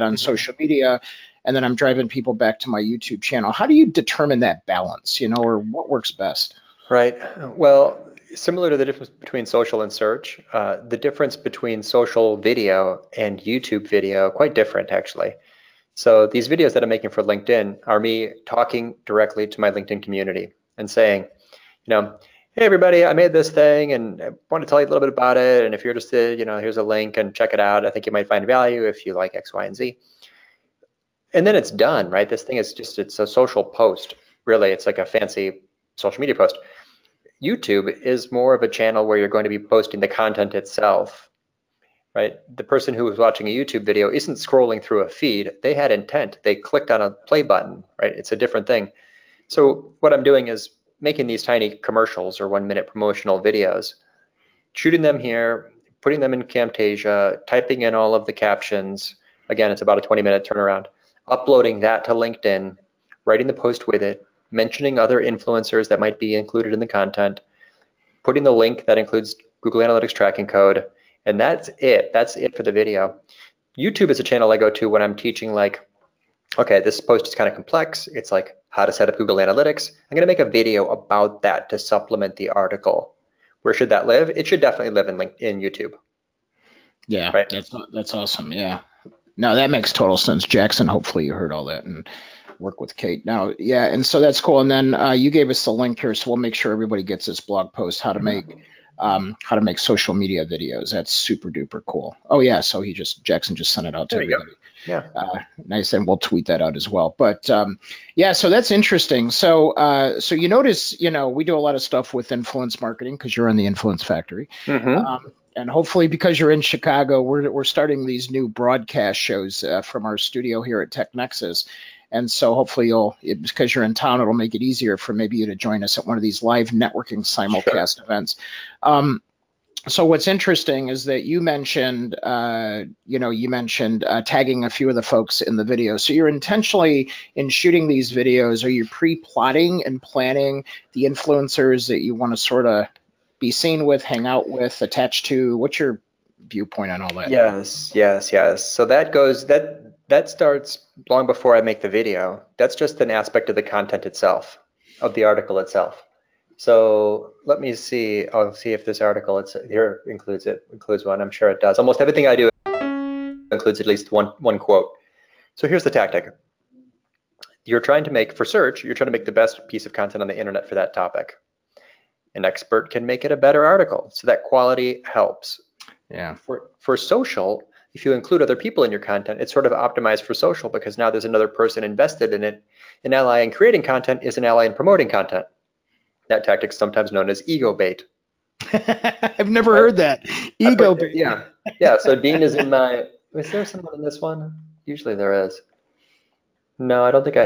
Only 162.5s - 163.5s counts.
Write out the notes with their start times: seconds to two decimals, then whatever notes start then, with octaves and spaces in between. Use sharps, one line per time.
162.66 G4
162.73 E5
162.81 C#4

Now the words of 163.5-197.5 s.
includes at least one one quote. So here's the tactic. You're trying to make for search. You're trying to make the best piece of content on the internet for that topic. An expert can make it a better article. So that quality helps Yeah. for for social if you include other people in your content it's sort of optimized for social because now there's another person invested in it an ally in creating content is an ally in promoting content that tactic, sometimes known as ego bait. I've never heard that. Ego bait. Yeah, yeah. So Dean is in my. Is there someone in this one? Usually there is. No, I don't think I